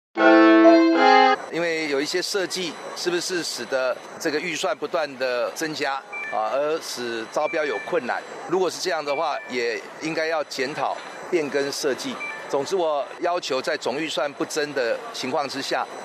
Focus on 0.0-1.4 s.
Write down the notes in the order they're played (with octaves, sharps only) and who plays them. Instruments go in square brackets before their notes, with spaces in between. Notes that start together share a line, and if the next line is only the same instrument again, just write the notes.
[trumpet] A3 [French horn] E4 [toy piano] B4 C5 G5 [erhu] E5
[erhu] C5 [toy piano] E5
[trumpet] C4 [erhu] G#4 [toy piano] B4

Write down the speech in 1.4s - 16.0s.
因为有一些设计是不是使得这个预算不断的增加啊，而使招标有困难。如果是这样的话，也应该要检讨变更设计。总之，我要求在总预算不增的情况之下，